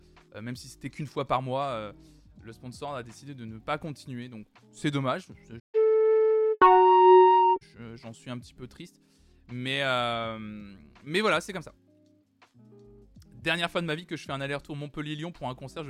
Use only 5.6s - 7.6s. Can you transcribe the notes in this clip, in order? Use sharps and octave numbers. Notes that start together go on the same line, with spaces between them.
A4
F#4 A#5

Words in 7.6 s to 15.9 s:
j'en suis un petit peu triste. Mais, euh, mais voilà, c'est comme ça. Dernière fois de ma vie que je fais un aller-retour Montpellier-Lyon pour un concert, je